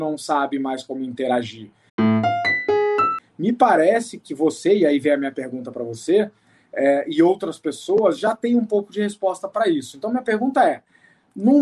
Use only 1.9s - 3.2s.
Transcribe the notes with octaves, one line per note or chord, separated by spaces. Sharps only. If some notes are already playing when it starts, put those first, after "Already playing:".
A2
F5
B6
G#4
E6